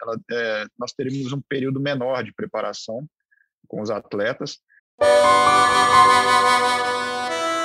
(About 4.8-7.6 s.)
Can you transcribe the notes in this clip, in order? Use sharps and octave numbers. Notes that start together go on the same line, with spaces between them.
B3 D5
C6
D6
D6
C6
B3
E4